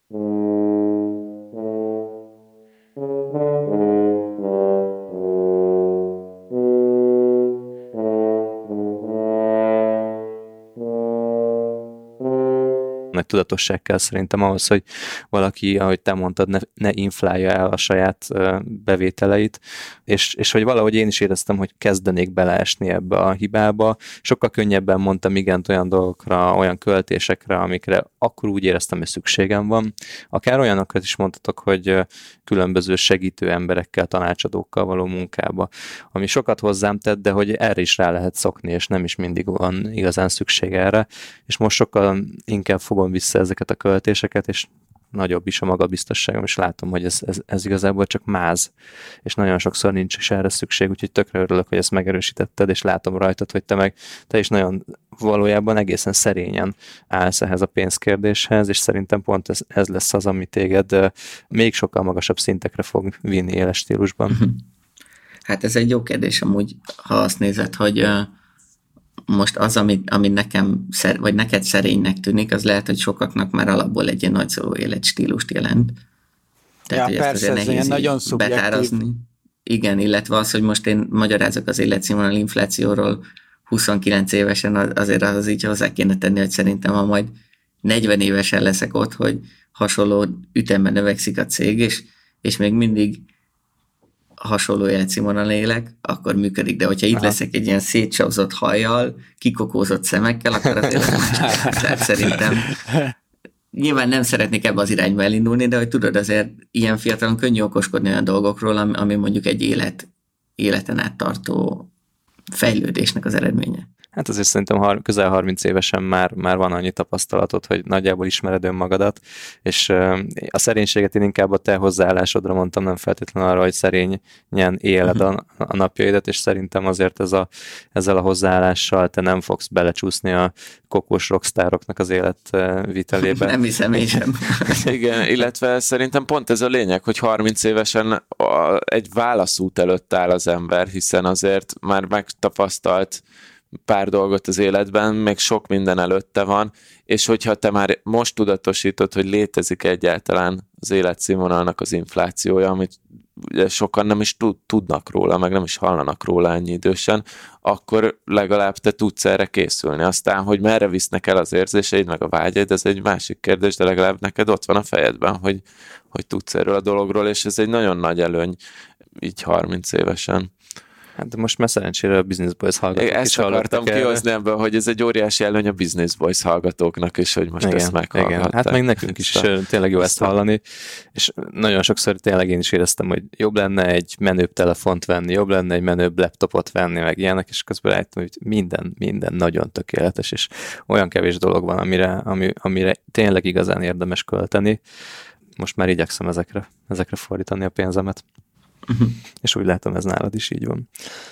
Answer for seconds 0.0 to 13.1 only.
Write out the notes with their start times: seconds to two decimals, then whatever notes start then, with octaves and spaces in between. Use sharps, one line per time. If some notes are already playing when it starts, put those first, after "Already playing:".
0.13 G#2
1.54 A2
2.97 C#3
3.31 D3
3.67 G#2
4.39 G2
5.10 F#2
6.52 B2
7.94 A2
8.65 G#2
9.01 A2
10.78 A#2
12.21 C3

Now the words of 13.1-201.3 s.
nagy tudatosság kell szerintem ahhoz, hogy valaki, ahogy te mondtad, ne, ne inflálja el a saját bevételeit, és, és hogy valahogy én is éreztem, hogy kezdenék beleesni ebbe a hibába. Sokkal könnyebben mondtam igent olyan dolgokra, olyan költésekre, amikre akkor úgy éreztem, hogy szükségem van. Akár olyanokat is mondhatok, hogy különböző segítő emberekkel, tanácsadókkal való munkába, ami sokat hozzám tett, de hogy erre is rá lehet szokni, és nem is mind mindig van igazán szükség erre, és most sokkal inkább fogom vissza ezeket a költéseket, és nagyobb is a magabiztosságom, és látom, hogy ez, ez, ez igazából csak máz, és nagyon sokszor nincs is erre szükség, úgyhogy tökre örülök, hogy ezt megerősítetted, és látom rajtad, hogy te meg, te is nagyon valójában egészen szerényen állsz ehhez a pénzkérdéshez, és szerintem pont ez, ez lesz az, ami téged még sokkal magasabb szintekre fog vinni éles stílusban. Hát ez egy jó kérdés amúgy, ha azt nézed, hogy most az, ami, ami nekem, szer, vagy neked szerénynek tűnik, az lehet, hogy sokaknak már alapból egy ilyen nagyszóló életstílust jelent. Tehát, ja, hogy persze, ez nehéz nagyon betárazni. Igen, illetve az, hogy most én magyarázok az életszínvonal inflációról 29 évesen, azért az így hozzá kéne tenni, hogy szerintem ha majd 40 évesen leszek ott, hogy hasonló ütemben növekszik a cég, és, és még mindig hasonló jelcímon élek, akkor működik, de hogyha itt Aha. leszek egy ilyen szétsavzott hajjal, kikokózott szemekkel, akkor azért Tehát szerintem nyilván nem szeretnék ebbe az irányba elindulni, de hogy tudod, azért ilyen fiatalon könnyű okoskodni olyan dolgokról, ami, ami mondjuk egy élet, életen át tartó fejlődésnek az eredménye. Hát azért szerintem har- közel 30 évesen már, már van annyi tapasztalatod, hogy nagyjából ismered önmagadat, és a szerénységet én inkább a te hozzáállásodra mondtam, nem feltétlenül arra, hogy szerényen éled a, a napjaidat, és szerintem azért ez a, ezzel a hozzáállással te nem fogsz belecsúszni a kokós rockstároknak az életvitelébe. Nem hiszem én sem. Igen, illetve szerintem pont ez a lényeg, hogy 30 évesen egy válaszút előtt áll az ember, hiszen azért már megtapasztalt pár dolgot az életben, még sok minden előtte van, és hogyha te már most tudatosítod, hogy létezik egyáltalán az életszínvonalnak az inflációja, amit sokan nem is tudnak róla, meg nem is hallanak róla ennyi idősen, akkor legalább te tudsz erre készülni. Aztán, hogy merre visznek el az érzéseid, meg a vágyaid, ez egy másik kérdés, de legalább neked ott van a fejedben, hogy, hogy tudsz erről a dologról, és ez egy nagyon nagy előny így 30 évesen. Hát de most már szerencsére a Business Boys hallgatók Ezt is akartam kihozni ebből, hogy ez egy óriási előny a Business Boys hallgatóknak, és hogy most igen, ezt meghallgatták. Igen. Hát meg nekünk is tényleg jó ezt hallani, és nagyon sokszor tényleg én is éreztem, hogy jobb lenne egy menőbb telefont venni, jobb lenne egy menőbb laptopot venni, meg ilyenek, és közben rájöttem, hogy minden, minden nagyon tökéletes, és olyan kevés dolog van, amire, ami, amire tényleg igazán érdemes költeni. Most már igyekszem ezekre, ezekre fordítani a pénzemet. Uh-huh. És úgy látom, ez nálad is így van.